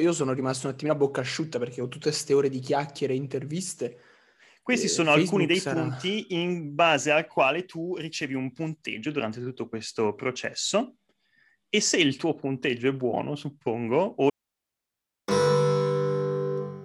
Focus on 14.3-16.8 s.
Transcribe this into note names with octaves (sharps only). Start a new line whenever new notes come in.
G2 D3